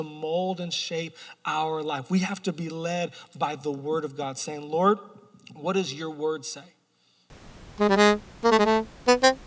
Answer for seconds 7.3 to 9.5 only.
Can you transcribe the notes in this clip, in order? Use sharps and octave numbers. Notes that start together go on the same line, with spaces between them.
G#3
G3
G#3
A#3
A3
G#3
A3
B3
C4